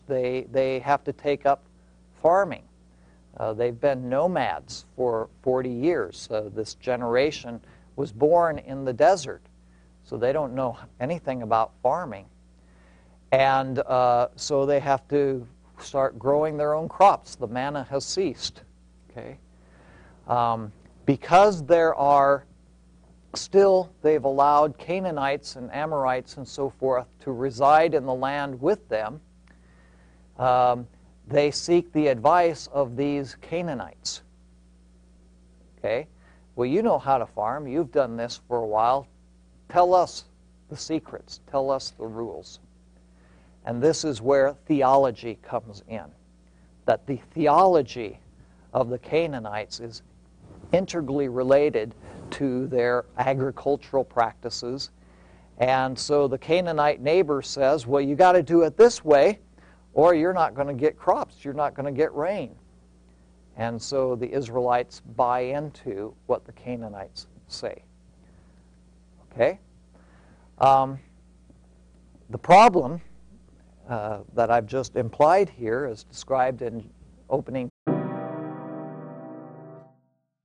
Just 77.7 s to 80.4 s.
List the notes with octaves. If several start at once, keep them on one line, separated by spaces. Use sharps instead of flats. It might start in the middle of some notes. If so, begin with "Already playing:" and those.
C3 D#3 F#3 G3 B3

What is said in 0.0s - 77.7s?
They, they have to take up farming. Uh, they've been nomads for 40 years. Uh, this generation was born in the desert, so they don't know anything about farming. And uh, so they have to start growing their own crops. The manna has ceased. Okay? Um, because there are still, they've allowed Canaanites and Amorites and so forth to reside in the land with them. Um, they seek the advice of these Canaanites. Okay? Well, you know how to farm. You've done this for a while. Tell us the secrets. Tell us the rules. And this is where theology comes in. That the theology of the Canaanites is integrally related to their agricultural practices. And so the Canaanite neighbor says, Well, you got to do it this way, or you're not going to get crops, you're not going to get rain. And so the Israelites buy into what the Canaanites say. Okay? Um, the problem uh, that I've just implied here is described in opening